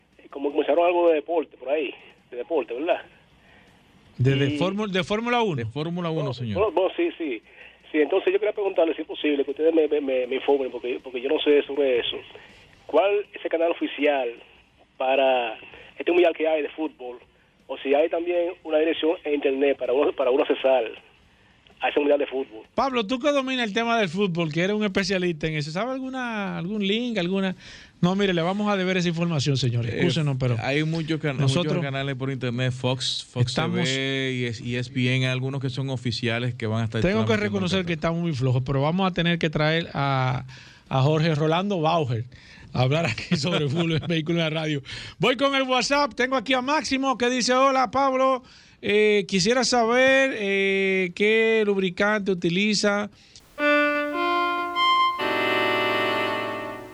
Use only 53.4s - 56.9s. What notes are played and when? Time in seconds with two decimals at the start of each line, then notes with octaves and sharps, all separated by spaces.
53.59 D4
54.13 F4
54.75 C6
55.20 A2 C3 D4 D#4 F#4